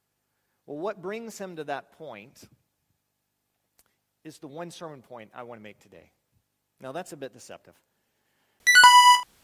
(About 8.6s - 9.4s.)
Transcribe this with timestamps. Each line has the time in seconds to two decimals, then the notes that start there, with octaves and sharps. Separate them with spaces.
8.67 B6
8.75 F#6
8.84 B5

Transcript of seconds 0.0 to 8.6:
Well, what brings him to that point is the one sermon point I want to make today. Now, that's a bit deceptive.